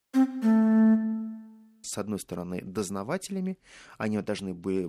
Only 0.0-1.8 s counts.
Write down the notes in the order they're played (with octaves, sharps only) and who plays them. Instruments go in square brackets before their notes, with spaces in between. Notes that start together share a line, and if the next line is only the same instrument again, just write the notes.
[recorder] C4
A3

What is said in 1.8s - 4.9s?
с одной стороны, дознавателями, они должны бы